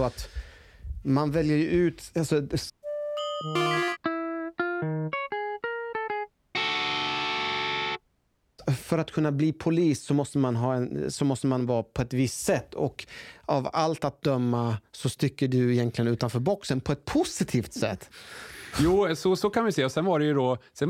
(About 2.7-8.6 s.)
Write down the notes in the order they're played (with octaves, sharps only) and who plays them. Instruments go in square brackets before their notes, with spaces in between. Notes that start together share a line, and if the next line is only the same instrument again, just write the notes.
[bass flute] D5
[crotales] D#6 F#7 G7
[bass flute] D#3
[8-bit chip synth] F4 [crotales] D6 D7 G7
[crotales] G#6 B6
[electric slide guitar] E4
F4
D#3
C#5
G#4
A#4
A4
G#4
[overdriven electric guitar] F#4 A4